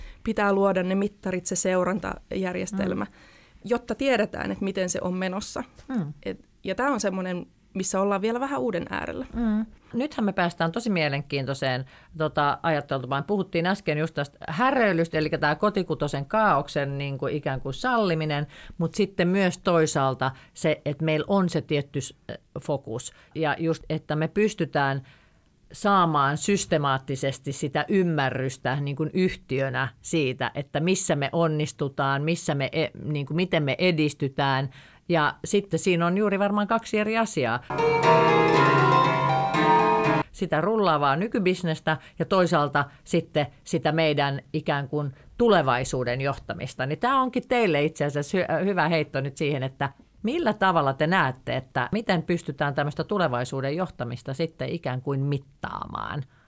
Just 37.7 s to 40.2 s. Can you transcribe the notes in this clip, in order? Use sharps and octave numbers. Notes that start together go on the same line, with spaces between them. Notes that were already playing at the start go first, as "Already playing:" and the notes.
Already playing: F2 C#3 F#3
A#4
C3 E3 G3 A#3 A#4
G#4
A4
C#3 E3 G3 C4 G#4
G4
F#4
C5
F#2 C#3
G5
A#2 F3 A3 D#4 G5
G#5
C#3 E3 G#3 C4 D#4 G#5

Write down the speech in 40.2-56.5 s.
Sitä rullaavaa nykybisnestä ja toisaalta sitten sitä meidän ikään kuin tulevaisuuden johtamista. Niin tämä onkin teille itse asiassa hyvä heitto nyt siihen, että millä tavalla te näette, että miten pystytään tämmöistä tulevaisuuden johtamista sitten ikään kuin mittaamaan?